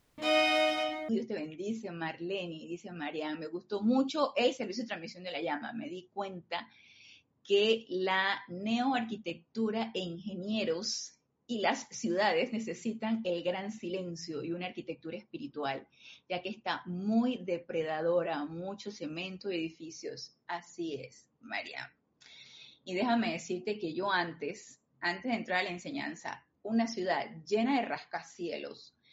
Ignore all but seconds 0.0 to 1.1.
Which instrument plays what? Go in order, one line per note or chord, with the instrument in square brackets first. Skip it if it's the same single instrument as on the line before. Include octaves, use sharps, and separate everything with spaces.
[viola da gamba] D#4 [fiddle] D#5 F#5